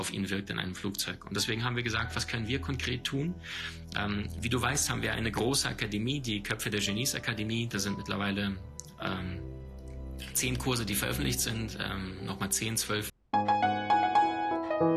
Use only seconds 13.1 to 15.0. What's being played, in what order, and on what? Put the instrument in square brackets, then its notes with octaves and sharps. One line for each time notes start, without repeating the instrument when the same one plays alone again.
[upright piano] G#2 [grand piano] G#5
[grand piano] G#5
[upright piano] G#2 [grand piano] F#5
[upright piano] E4 [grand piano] G#5
[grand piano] F#5
G#5
[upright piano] E4
E4
[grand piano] D#5
[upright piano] E3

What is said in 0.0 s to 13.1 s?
auf ihn wirkt in einem Flugzeug. Und deswegen haben wir gesagt, was können wir konkret tun? Ähm, wie du weißt, haben wir eine große Akademie, die Köpfe der Genies Akademie. Da sind mittlerweile ähm, zehn Kurse, die veröffentlicht sind, ähm, nochmal zehn, zwölf